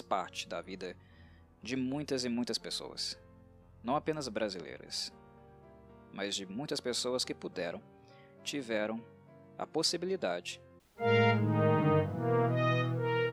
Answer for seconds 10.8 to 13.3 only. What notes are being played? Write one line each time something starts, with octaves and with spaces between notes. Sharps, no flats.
A2 G#3 A#4 F5
D#3 D#4
G2 D3
B2 E3 A#3
D#5
A#4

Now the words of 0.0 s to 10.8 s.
parte da vida de muitas e muitas pessoas, não apenas brasileiras, mas de muitas pessoas que puderam, tiveram a possibilidade,